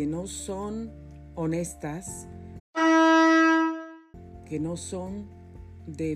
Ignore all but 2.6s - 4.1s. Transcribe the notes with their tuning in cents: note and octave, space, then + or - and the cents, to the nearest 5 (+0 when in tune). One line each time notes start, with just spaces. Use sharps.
E4 -30